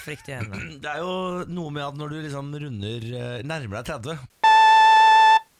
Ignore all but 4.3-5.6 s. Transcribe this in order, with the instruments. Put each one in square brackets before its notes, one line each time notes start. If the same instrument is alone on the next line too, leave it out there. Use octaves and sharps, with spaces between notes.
[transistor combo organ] A5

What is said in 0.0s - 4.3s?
frykt i øynene. Det er jo noe med at når du liksom runder eh, nærmer deg 30,